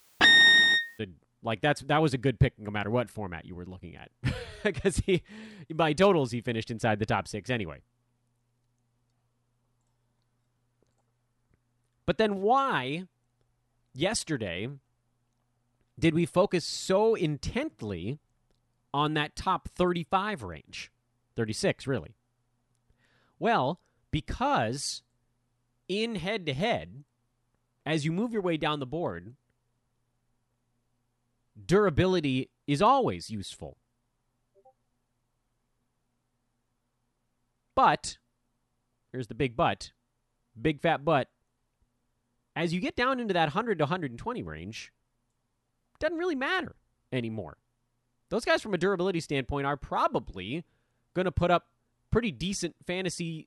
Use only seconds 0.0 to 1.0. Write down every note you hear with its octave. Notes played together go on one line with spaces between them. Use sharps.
A#6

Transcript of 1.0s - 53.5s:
a like that's that was a good pick no matter what format you were looking at because he by totals he finished inside the top six anyway. But then why yesterday did we focus so intently on that top 35 range? 36 really. Well, because in head to head as you move your way down the board durability is always useful. But, here's the big but, big fat but, as you get down into that 100 to 120 range, doesn't really matter anymore. Those guys, from a durability standpoint, are probably going to put up pretty decent fantasy